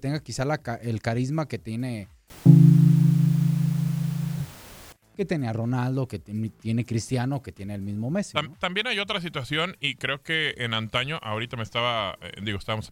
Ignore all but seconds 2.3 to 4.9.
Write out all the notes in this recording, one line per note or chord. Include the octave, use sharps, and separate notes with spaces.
C#3 E3